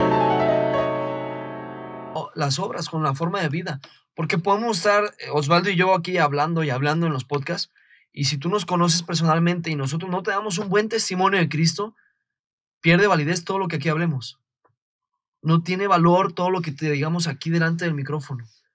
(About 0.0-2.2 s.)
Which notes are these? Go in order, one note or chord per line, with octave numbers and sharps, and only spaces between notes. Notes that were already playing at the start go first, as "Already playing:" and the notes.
Already playing: C3 F#3 A3 D#4 C#5
A5
G#5
F#5
E5
D#5
C#5
D#5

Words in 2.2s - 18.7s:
las obras, con la forma de vida, porque podemos estar, eh, Osvaldo y yo aquí hablando y hablando en los podcasts, y si tú nos conoces personalmente y nosotros no te damos un buen testimonio de Cristo, pierde validez todo lo que aquí hablemos. No tiene valor todo lo que te digamos aquí delante del micrófono.